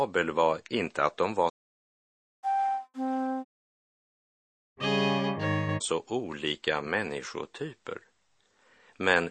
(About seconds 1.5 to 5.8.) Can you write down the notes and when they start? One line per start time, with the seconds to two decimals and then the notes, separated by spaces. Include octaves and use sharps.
2.44 G5
2.96 C4
4.80 C#3 G3 G#4 D#5
5.40 G#2 D#3 C#5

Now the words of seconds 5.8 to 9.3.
så olika människotyper. Men